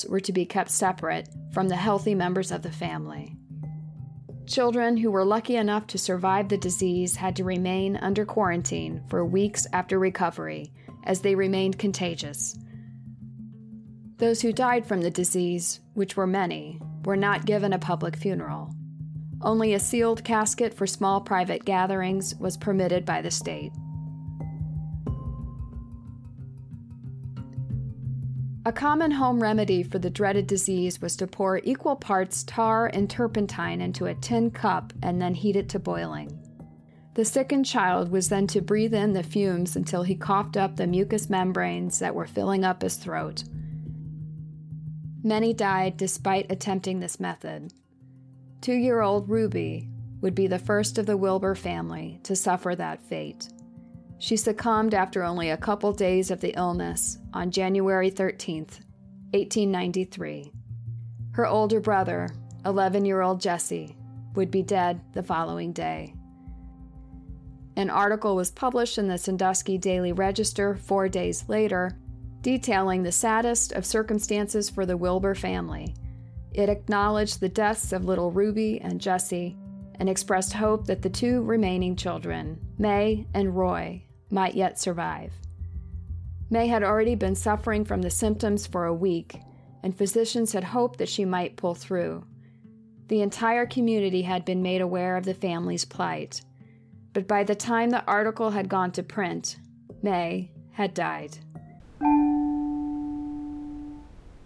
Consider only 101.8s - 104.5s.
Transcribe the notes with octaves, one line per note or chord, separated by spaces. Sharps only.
D4 F#5 A5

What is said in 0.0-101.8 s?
were to be kept separate from the healthy members of the family. Children who were lucky enough to survive the disease had to remain under quarantine for weeks after recovery, as they remained contagious. Those who died from the disease, which were many, were not given a public funeral. Only a sealed casket for small private gatherings was permitted by the state. A common home remedy for the dreaded disease was to pour equal parts tar and turpentine into a tin cup and then heat it to boiling. The sickened child was then to breathe in the fumes until he coughed up the mucous membranes that were filling up his throat. Many died despite attempting this method. Two year old Ruby would be the first of the Wilbur family to suffer that fate. She succumbed after only a couple days of the illness on January 13, 1893. Her older brother, 11 year old Jesse, would be dead the following day. An article was published in the Sandusky Daily Register four days later, detailing the saddest of circumstances for the Wilbur family. It acknowledged the deaths of little Ruby and Jesse and expressed hope that the two remaining children, May and Roy, might yet survive. May had already been suffering from the symptoms for a week, and physicians had hoped that she might pull through. The entire community had been made aware of the family's plight. But by the time the article had gone to print, May had died.